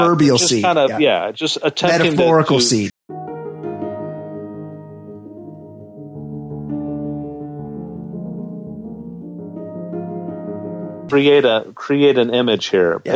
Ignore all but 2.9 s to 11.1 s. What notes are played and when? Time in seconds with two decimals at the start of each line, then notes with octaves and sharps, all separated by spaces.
3.09 D#3 F#4
3.27 D#3 A#4
3.45 D#3 G#4
3.63 G#2 F4
3.82 G#2 D#4
4.00 D#3
4.18 G#2
4.35 G#2
4.54 D#3
4.72 D#3
4.89 G#2
5.07 G#2
5.25 G#2 D#4
5.37 F4
5.43 D#3 D#4
5.61 G#2
5.79 G#2
5.97 D3
6.15 D2
6.32 D3
6.51 D2
6.69 D3 D4
6.88 D2
7.04 D3
7.23 D3
7.40 D3
7.59 D2
7.77 F3
7.95 D2
8.13 F3 G#3
8.25 A#3
8.30 D3
8.37 G#3
8.48 D3
8.66 D2
8.84 F3 A#3
9.02 F3
9.21 F3 D4
9.38 G#2
9.56 G#2 D#4
9.75 F3
9.92 G#2 F4
10.11 F3
10.28 G#2 D#4
10.47 G#2
10.65 F3
10.83 F3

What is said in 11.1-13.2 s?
create a create an image here Yeah.